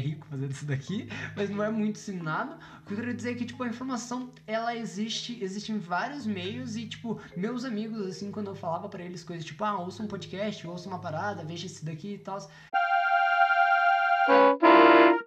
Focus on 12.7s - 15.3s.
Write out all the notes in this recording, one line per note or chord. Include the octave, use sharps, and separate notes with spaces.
F5 G5 F6
C#4 B4
D4 E4 F4 A#4